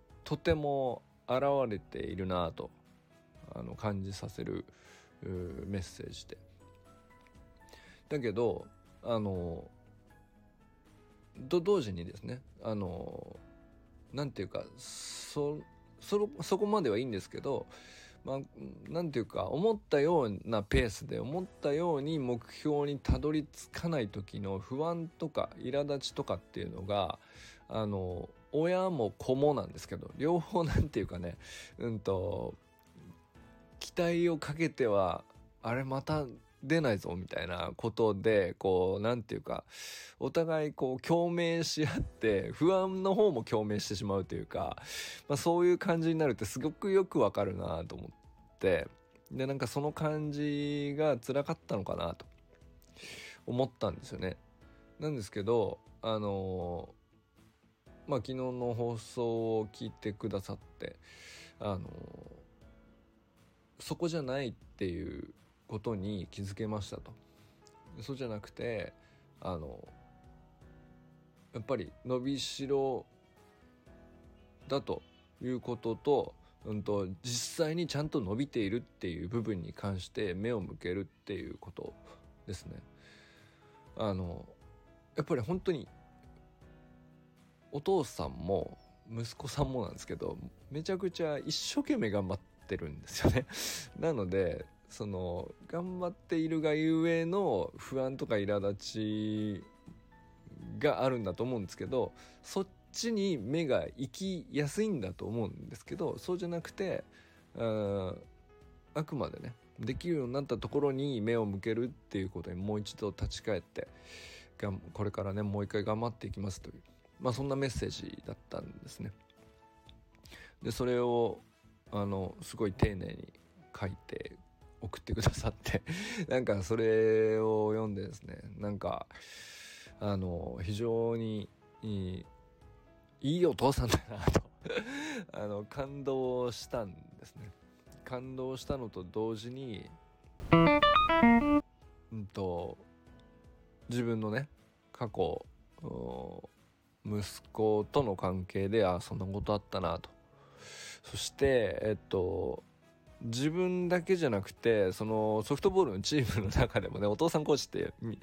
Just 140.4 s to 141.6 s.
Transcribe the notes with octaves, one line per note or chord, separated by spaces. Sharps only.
E3
D4
D5
D#6
E4
A#3
D4